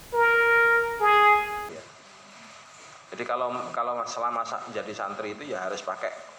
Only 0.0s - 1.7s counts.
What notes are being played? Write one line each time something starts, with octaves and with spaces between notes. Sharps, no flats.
A#4
G#4